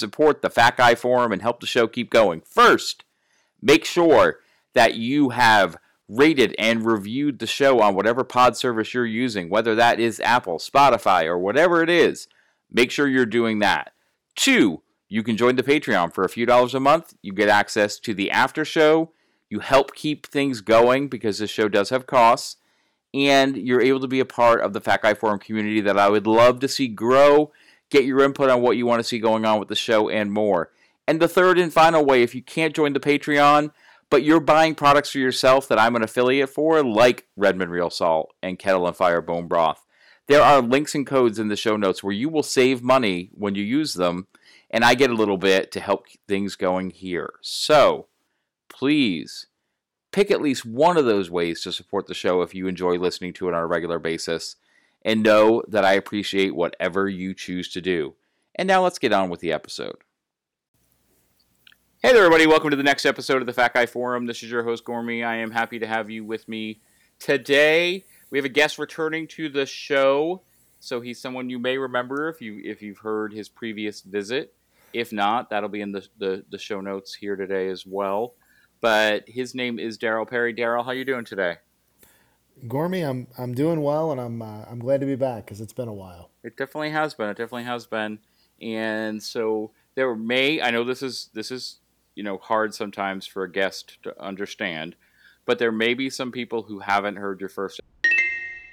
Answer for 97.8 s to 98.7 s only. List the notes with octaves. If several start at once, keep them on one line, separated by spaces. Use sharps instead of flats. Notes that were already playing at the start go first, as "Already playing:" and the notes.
A#6
E7
C7